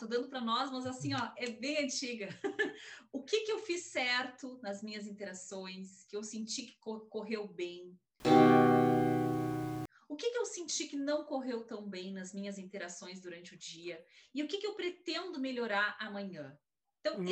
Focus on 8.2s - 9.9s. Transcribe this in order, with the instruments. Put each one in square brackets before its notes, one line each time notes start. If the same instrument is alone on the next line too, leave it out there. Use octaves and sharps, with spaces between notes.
[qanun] B2 D#3 G4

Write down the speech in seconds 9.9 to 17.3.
O que, que eu senti que não correu tão bem nas minhas interações durante o dia? E o que, que eu pretendo melhorar amanhã? Então, hum.